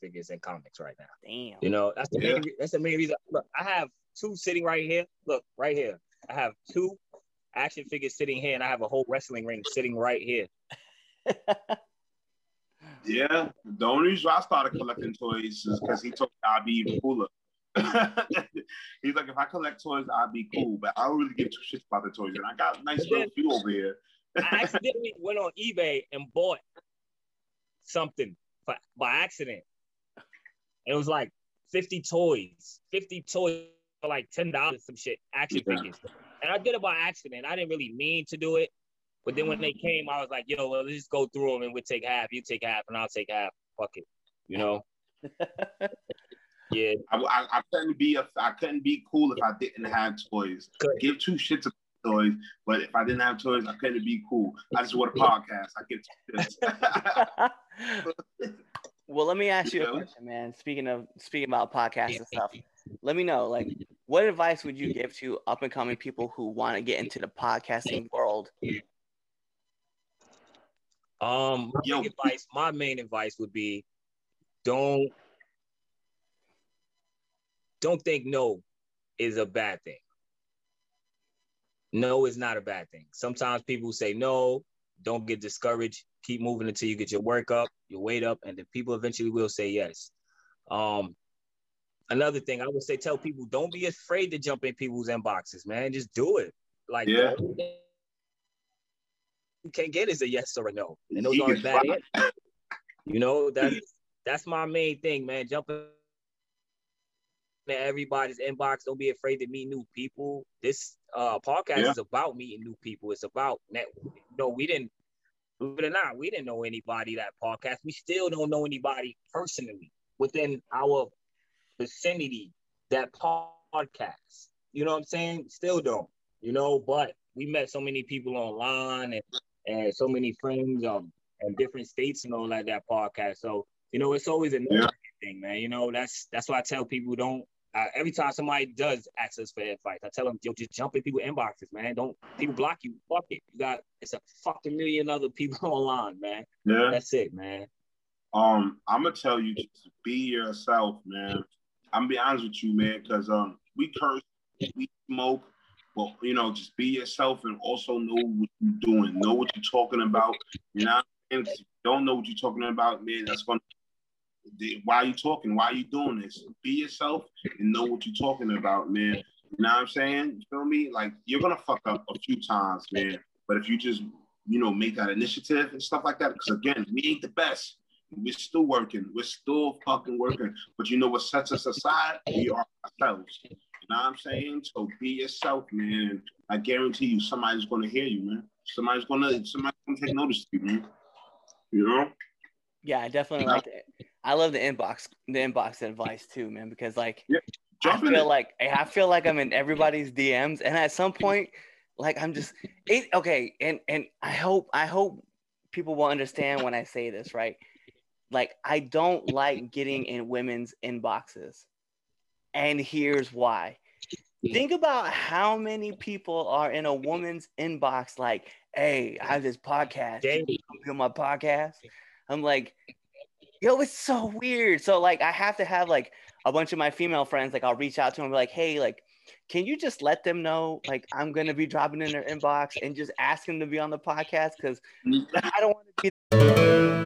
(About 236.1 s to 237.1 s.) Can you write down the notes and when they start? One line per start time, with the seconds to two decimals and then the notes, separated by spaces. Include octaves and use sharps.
236.32 A2
236.40 D3
236.48 A3
236.57 E3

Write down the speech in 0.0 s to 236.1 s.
figures and comics right now. Damn. You know, that's the Yeah. main, that's the main reason. Look, I have two sitting right here. Look, right here. I have two action figures sitting here, and I have a whole wrestling ring sitting right here. yeah. The only reason I started collecting toys is because he told me I'd be even cooler. He's like, if I collect toys, I'd be cool, but I don't really give two shits about the toys. And I got a nice little few over here. I accidentally went on eBay and bought something by, by accident. It was like 50 toys, 50 toys for like $10, some shit, action Yeah. figures. And I did it by accident. I didn't really mean to do it. But then when they mm. came, I was like, yo, well, let's just go through them and we'll take half. You take half and I'll take half. Fuck it. You know? yeah. I, I, I couldn't be a, I couldn't be cool if I didn't have toys. Good. Give two shits about toys, but if I didn't have toys, I couldn't be cool. I just want a podcast. I give two shits. well, let me ask you a Yeah. question, man. Speaking of speaking about podcasts and stuff, let me know. Like, what advice would you give to up and coming people who want to get into the podcasting world? Um, my Yo. advice, my main advice would be, don't don't think no is a bad thing. No is not a bad thing. Sometimes people say no, don't get discouraged. Keep moving until you get your work up, your weight up, and then people eventually will say yes. Um, another thing I would say, tell people don't be afraid to jump in people's inboxes, man. Just do it. Like Yeah. the only thing you can't get is a yes or a no, and those You aren't bad answers. You know that's that's my main thing, man. Jumping in everybody's inbox. Don't be afraid to meet new people. This uh podcast Yeah. is about meeting new people. It's about net. No, we didn't. Believe it or not, we didn't know anybody that podcast. We still don't know anybody personally within our vicinity that podcast. You know what I'm saying? Still don't. You know, but we met so many people online and, and so many friends um in different states and all like that podcast. So you know, it's always a Yeah. thing, man. You know, that's that's why I tell people don't. Uh, every time somebody does ask us for advice, I tell them, yo, just jump in people inboxes, man. Don't people block you? Fuck it. You got it's a fucking million other people online, man. Yeah. That's it, man. Um, I'm gonna tell you just be yourself, man. I'm gonna be honest with you, man, because um, we curse, we smoke, but you know, just be yourself and also know what you're doing, know what you're talking about. You know, and if you don't know what you're talking about, man, that's gonna. Why are you talking? Why are you doing this? Be yourself and know what you're talking about, man. You know what I'm saying? You feel me? Like you're gonna fuck up a few times, man. But if you just, you know, make that initiative and stuff like that, because again, we ain't the best. We're still working. We're still fucking working. But you know what sets us aside? We are ourselves. You know what I'm saying? So be yourself, man. I guarantee you, somebody's gonna hear you, man. Somebody's gonna somebody's gonna take notice of you, man. You know? Yeah, I definitely like it. I love the inbox, the inbox advice too, man, because like I feel it. like I feel like I'm in everybody's DMs, and at some point, like I'm just it. Okay, and and I hope I hope people will understand when I say this, right? Like I don't like getting in women's inboxes, and here's why. Think about how many people are in a woman's inbox, like, "Hey, I have this podcast. Come on my podcast." I'm like, yo, it's so weird. So like I have to have like a bunch of my female friends, like I'll reach out to them and be like, hey, like, can you just let them know like I'm gonna be dropping in their inbox and just ask them to be on the podcast? Cause I don't want to be